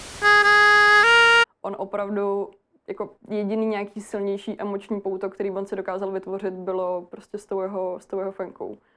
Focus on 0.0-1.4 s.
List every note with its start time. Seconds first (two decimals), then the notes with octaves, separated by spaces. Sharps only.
0.23 G#4
0.44 G#4
1.04 A#4